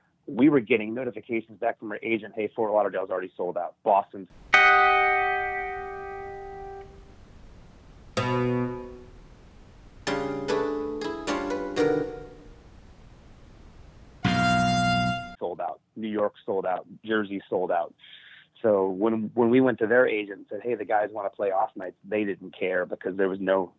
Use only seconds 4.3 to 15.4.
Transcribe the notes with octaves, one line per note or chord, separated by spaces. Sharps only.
G4 D#5 F#5
B2
C#3 G3 D4 G#4 F5 C6
A3 D4 G#4 A4 B4
E4 G#4
G3 C#4 D4 F4 C5 C#5
B4
B2 D3 D#3 A#4
B1 F2 G#2 F5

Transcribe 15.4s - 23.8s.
sold out, New York sold out, Jersey sold out. So when when we went to their agent and said, "Hey, the guys want to play off nights," they didn't care because there was no.